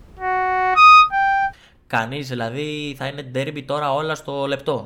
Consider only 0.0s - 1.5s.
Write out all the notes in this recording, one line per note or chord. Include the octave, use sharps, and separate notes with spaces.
F#4
D#6
G5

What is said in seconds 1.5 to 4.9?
κανείς δηλαδή θα είναι ντέρμπι τώρα όλα στο λεπτό.